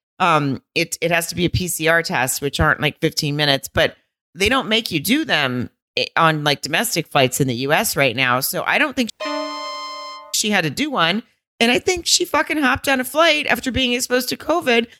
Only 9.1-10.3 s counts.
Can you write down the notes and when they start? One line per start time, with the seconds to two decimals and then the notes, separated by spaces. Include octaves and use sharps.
9.21 D4 D#5 C6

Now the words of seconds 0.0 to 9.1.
um, it it has to be a PCR test, which aren't like 15 minutes, but they don't make you do them on like domestic flights in the U.S. right now. So I don't think